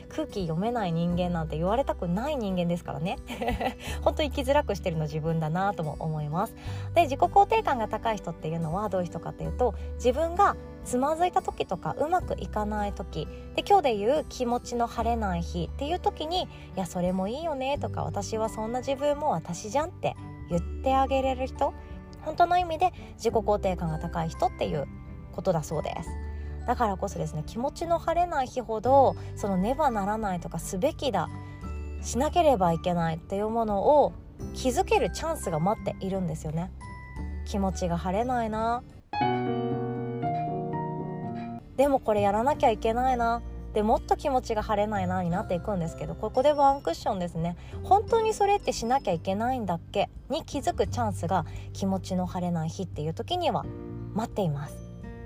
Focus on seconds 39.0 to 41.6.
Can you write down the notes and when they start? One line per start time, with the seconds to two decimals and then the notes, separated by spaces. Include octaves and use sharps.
39.13 G#5
39.21 B2 F#5
39.46 A#3
39.72 B2
39.97 A#3
40.22 D#3 F5
40.47 F#3 A#3
40.73 D#3 A#5
40.98 F#3 A#3
41.23 A#2